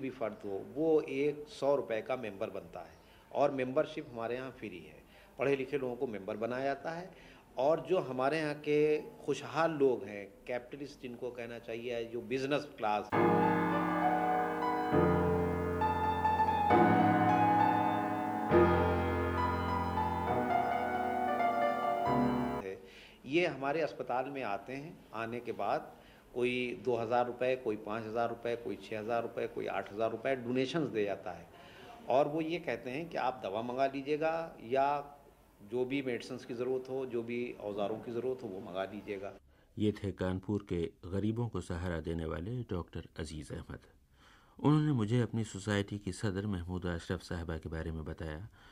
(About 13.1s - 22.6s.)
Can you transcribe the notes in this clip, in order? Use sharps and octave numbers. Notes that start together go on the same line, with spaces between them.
G#1 G#2 F3 G#5
A5
D5
F#5
B5
F1 F2 D3 F3
A5
A5
A5
A5
G#5
A1 G#2 F3 F#5
F#5
G#5
A5
F1 F2 F3
B5
B5
A5
B1 B2 F#5
F5
F#5
F#5
D5
F5
D5
F5
C#2 B2 B5